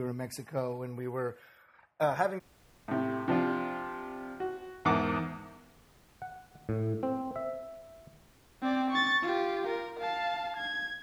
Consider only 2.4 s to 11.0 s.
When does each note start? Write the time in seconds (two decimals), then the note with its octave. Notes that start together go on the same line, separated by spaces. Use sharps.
2.88 A2 C3
3.28 C3 F3 D4 F4
4.40 F#4
4.85 E2 G#2 A#4 F#5 A5 D6
6.22 F#5
6.69 A2
7.03 C4
7.36 E5
8.62 C4 D5
8.90 C#6 A6
9.23 F4 G4
9.67 A#4
10.00 F5 A5
10.57 G#6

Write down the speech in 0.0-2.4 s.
were in Mexico and we were uh, having